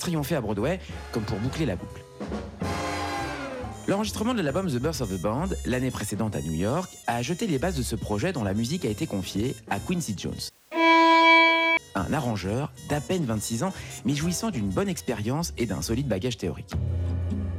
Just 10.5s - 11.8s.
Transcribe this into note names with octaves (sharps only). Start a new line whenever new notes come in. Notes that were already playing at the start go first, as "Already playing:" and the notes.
E4